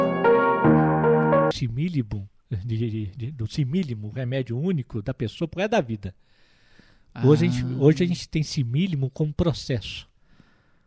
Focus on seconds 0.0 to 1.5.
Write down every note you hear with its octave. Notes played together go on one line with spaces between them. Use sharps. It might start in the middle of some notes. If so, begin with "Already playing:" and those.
Already playing: C#2 C3 F3 C#5
A#4
D#2 D#3
A#4
C#5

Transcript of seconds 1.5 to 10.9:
simílibum, de, de, de, do simílimo, remédio único da pessoa por da vida. Hoje, ah. a gente, ah. hoje a gente tem simílimo como processo